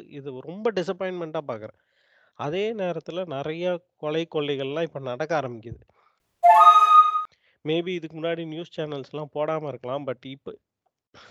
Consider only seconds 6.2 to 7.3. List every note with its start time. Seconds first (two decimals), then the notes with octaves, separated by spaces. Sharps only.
6.43 F5
6.48 A5
6.54 C#6
6.59 D#6